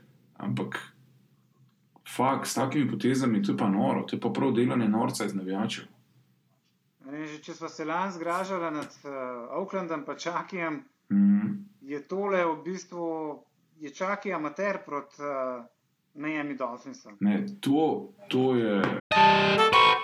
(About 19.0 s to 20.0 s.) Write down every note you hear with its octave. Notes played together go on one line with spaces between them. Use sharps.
G3 D#5 A5
A#3 F#4 A4 A5
F#4 A4 B4 C5 G5 C#6